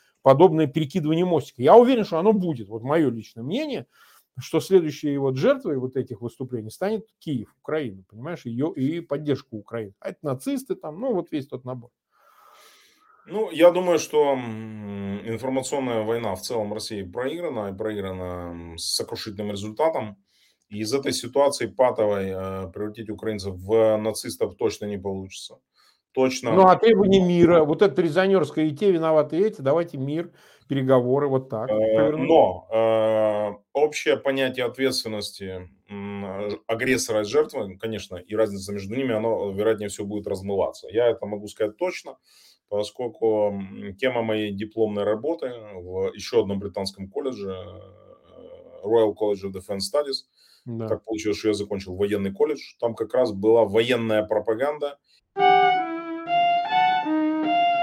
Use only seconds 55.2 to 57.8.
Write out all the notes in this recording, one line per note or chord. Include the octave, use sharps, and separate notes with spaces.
G4 F#5
E4
F5
F#5 A5
D#4
F5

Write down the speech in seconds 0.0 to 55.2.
подобное перекидывание мостика? Я уверен, что оно будет. Вот мое личное мнение, что следующей вот жертвой вот этих выступлений станет Киев, Украина, понимаешь, ее и поддержка Украины. А это нацисты там, ну вот весь тот набор. Ну, я думаю, что информационная война в целом России проиграна, и проиграна с сокрушительным результатом. И из этой ситуации патовой э, превратить украинцев в нацистов точно не получится. Точно. Ну, а требования мира, вот это резонерская и те виноваты эти, давайте мир, переговоры, вот так. Э, но э, общее понятие ответственности агрессора и жертвы, конечно, и разница между ними, оно, вероятнее всего, будет размываться. Я это могу сказать точно поскольку тема моей дипломной работы в еще одном британском колледже, э, Royal College of Defense Studies, да. так получилось, что я закончил военный колледж, там как раз была военная пропаганда